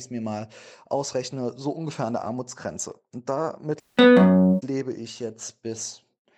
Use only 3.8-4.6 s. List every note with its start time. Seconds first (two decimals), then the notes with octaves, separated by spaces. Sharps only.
3.99 B3
4.17 F#2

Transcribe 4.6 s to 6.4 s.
lebe ich jetzt bis